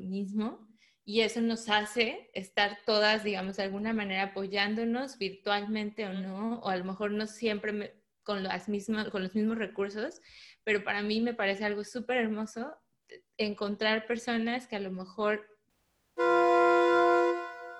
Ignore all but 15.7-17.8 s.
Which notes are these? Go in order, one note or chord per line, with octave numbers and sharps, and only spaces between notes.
F4 B4 F5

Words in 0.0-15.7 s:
mismo y eso nos hace estar todas, digamos, de alguna manera apoyándonos virtualmente o no, o a lo mejor no siempre con, las mismas, con los mismos recursos, pero para mí me parece algo súper hermoso encontrar personas que a lo mejor